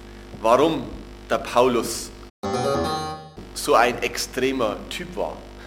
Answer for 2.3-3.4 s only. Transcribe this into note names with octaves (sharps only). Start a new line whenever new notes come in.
G2
B2
C#3
E2
D#3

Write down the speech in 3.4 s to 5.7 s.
so ein extremer Typ war,